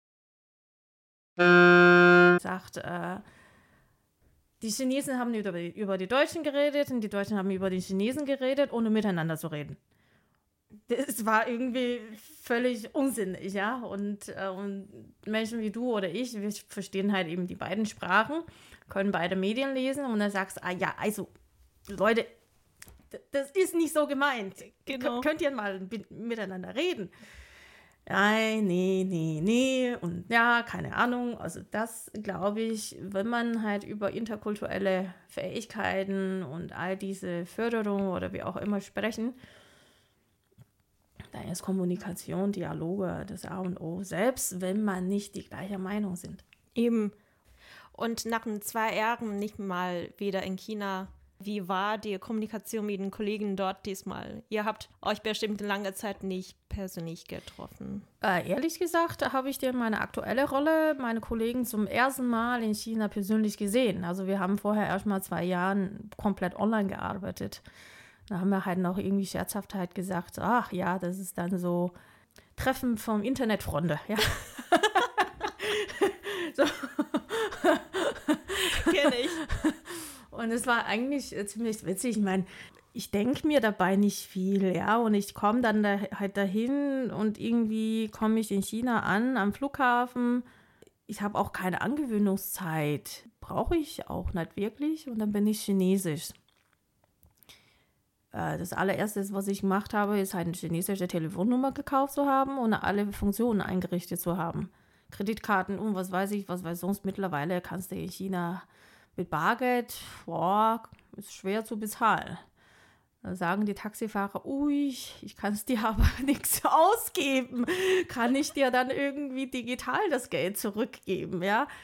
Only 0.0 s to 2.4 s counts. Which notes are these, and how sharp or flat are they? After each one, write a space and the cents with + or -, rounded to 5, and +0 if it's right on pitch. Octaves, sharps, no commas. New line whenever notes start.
F3 +20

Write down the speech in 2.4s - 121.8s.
sagt, äh, die Chinesen haben über die, über die Deutschen geredet und die Deutschen haben über die Chinesen geredet, ohne miteinander zu reden das war irgendwie völlig unsinnig, ja. Und, äh, und Menschen wie du oder ich, wir verstehen halt eben die beiden Sprachen, können beide Medien lesen und dann sagst du, ah ja, also Leute, das ist nicht so gemeint. Genau. Könnt ihr mal miteinander reden? Nein, nee, nee, nee. Und ja, keine Ahnung. Also das glaube ich, wenn man halt über interkulturelle Fähigkeiten und all diese Förderung oder wie auch immer sprechen, da ist Kommunikation, Dialoge das A und O, selbst wenn man nicht die gleiche Meinung sind. Eben. Und nach zwei Jahren nicht mal wieder in China. Wie war die Kommunikation mit den Kollegen dort diesmal? Ihr habt euch bestimmt lange Zeit nicht persönlich getroffen. Äh, ehrlich gesagt habe ich dir meine aktuelle Rolle, meine Kollegen zum ersten Mal in China persönlich gesehen. Also wir haben vorher erst mal zwei Jahre komplett online gearbeitet. Da haben wir halt noch irgendwie scherzhaft halt gesagt, ach ja, das ist dann so Treffen vom Internetfreunde, ja. so. Kenne ich. Und es war eigentlich äh, ziemlich witzig. Ich meine, ich denke mir dabei nicht viel, ja. Und ich komme dann da, halt dahin und irgendwie komme ich in China an, am Flughafen. Ich habe auch keine Angewöhnungszeit. Brauche ich auch nicht wirklich. Und dann bin ich Chinesisch. Äh, das allererste, was ich gemacht habe, ist halt eine chinesische Telefonnummer gekauft zu haben und alle Funktionen eingerichtet zu haben. Kreditkarten und was weiß ich, was weiß sonst mittlerweile kannst du in China mit Bargeld, boah, ist schwer zu bezahlen. Da sagen die Taxifahrer, ui, ich kann es dir aber nichts ausgeben. Kann ich dir dann irgendwie digital das Geld zurückgeben, ja?